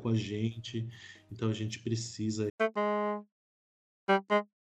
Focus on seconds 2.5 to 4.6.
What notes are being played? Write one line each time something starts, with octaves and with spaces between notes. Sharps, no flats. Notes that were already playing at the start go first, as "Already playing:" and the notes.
A3
G#3
G3
G#3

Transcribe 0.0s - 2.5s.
com a gente, então a gente precisa.